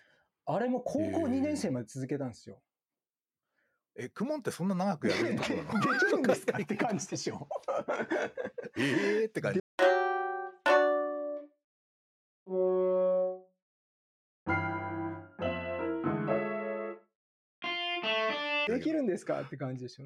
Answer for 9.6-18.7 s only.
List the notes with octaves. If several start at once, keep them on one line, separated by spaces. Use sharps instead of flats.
F#3 G4
D4 F#4 D5
F#3
G1 E3 G5 B5 F6 C7
F2 F3 B3 C4 E5 F#7
E4 A#4
D3 E3 G#3 A3
G#3 F4 A4 C#5 E5
F4
A3
D4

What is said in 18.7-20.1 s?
できるんですかって感じでしょ。